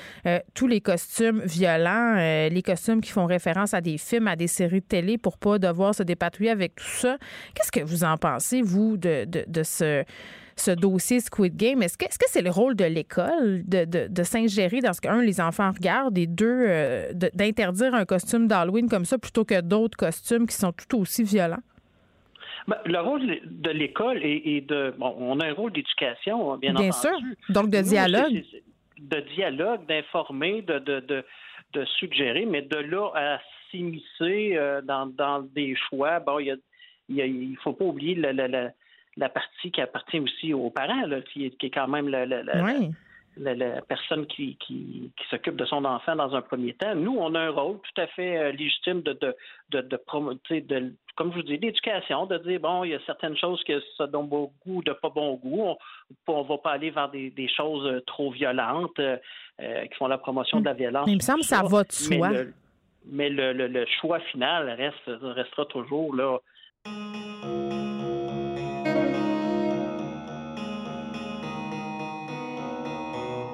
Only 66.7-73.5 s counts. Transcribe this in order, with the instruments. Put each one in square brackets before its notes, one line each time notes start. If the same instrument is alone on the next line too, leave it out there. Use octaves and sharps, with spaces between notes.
[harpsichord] G#3
G#3
C#2
G#3
C#2
C#2
C#3
[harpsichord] C#2 [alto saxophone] D#4
[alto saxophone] C#4
D#4
[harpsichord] G#3
C#2
D#2
D#2
D#2
G#3
D#2
G#3
D#3
D#3
D#3
[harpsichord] D#3 [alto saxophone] B3
[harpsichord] D#2
D#3
B2